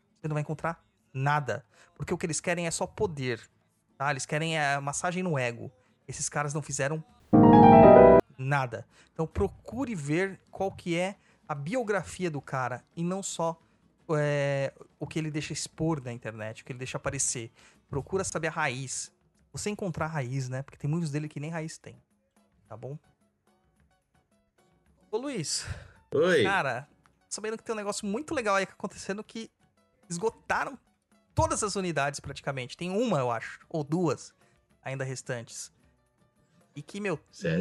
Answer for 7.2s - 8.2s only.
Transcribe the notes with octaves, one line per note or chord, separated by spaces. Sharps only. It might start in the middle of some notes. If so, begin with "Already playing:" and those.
A#1 G#2 D#3 A#3
A#5
G#5
G5
E5
B1 B2 G3 D#5
B4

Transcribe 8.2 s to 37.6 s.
nada. Então procure ver qual que é a biografia do cara e não só é, o que ele deixa expor na internet, o que ele deixa aparecer. Procura saber a raiz. Você encontrar a raiz, né? Porque tem muitos dele que nem raiz tem. Tá bom? Ô Luiz, Oi. cara, sabendo que tem um negócio muito legal aí acontecendo que esgotaram todas as unidades praticamente. Tem uma, eu acho, ou duas ainda restantes. E que, meu, Sério?